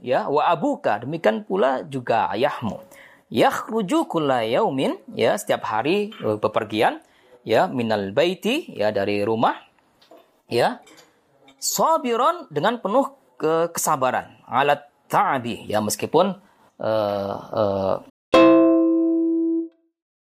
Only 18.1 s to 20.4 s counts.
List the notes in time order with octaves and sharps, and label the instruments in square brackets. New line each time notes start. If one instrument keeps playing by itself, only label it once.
[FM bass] E4 [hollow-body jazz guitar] C5 E5